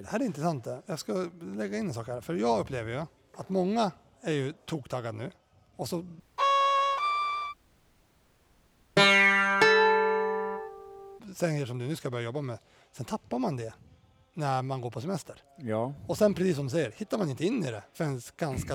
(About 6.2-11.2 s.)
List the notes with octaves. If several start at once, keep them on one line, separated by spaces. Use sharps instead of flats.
C#5
D6
G3
A4